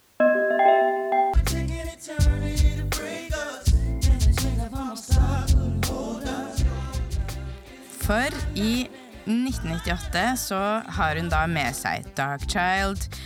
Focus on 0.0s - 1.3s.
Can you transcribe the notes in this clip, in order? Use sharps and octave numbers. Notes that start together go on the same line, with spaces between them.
B3 D#5
G4
B3 E5
G5
G4 E5
B3
G4
B3 G5